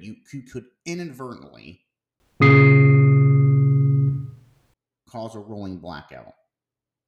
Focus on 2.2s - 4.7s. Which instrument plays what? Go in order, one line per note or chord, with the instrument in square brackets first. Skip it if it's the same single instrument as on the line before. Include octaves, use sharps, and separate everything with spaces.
[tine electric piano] A#2 C#3 D#6 C7